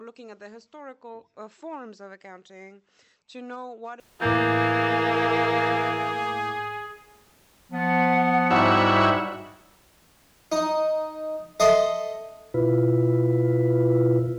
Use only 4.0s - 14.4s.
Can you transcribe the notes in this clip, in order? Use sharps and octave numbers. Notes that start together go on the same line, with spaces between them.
A2 E3 A#3 G#4 D6 G6
F3 B3 F#5
G#2 G3 E4 F#4 C#5 E5
D#4
A4 D#5 E5 C6
B2 E4 F4 B4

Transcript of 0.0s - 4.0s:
looking at the historical uh, forms of accounting to know what